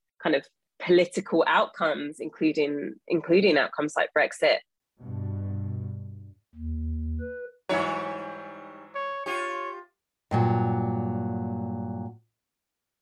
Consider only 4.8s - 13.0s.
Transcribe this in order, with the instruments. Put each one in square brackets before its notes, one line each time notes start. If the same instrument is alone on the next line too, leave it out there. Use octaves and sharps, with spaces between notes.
[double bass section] G2 B2
[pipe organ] D#2
B4
[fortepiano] G#2 E3 F#3 [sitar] G3 D#4 C#5
[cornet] C#5
[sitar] F4 G4 [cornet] C#5
[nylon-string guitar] G2 A#2 F#3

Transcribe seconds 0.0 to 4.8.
kind of political outcomes, including including outcomes like Brexit.